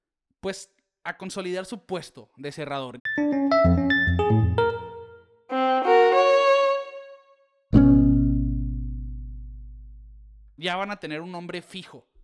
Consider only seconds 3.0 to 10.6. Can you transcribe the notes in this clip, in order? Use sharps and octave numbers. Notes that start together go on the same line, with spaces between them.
A6
D4
C#4
E5
F2
C#4
A6
F2
G#4
A2
F2
A#4
C4
F#4 A#4
C#5
G#1 B2 C4 C#4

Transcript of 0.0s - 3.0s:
Pues a consolidar su puesto de cerrador.